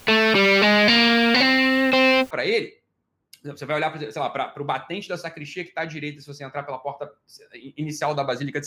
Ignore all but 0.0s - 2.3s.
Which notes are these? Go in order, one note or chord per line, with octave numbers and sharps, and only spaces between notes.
A3
G3
G#3
A#3
B3
C4
C4